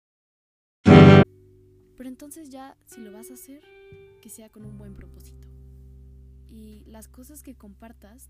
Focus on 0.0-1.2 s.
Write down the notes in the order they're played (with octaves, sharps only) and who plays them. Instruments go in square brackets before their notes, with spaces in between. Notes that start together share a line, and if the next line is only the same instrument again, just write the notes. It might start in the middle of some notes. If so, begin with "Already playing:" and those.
[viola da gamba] E2 G3 [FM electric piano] G2 D3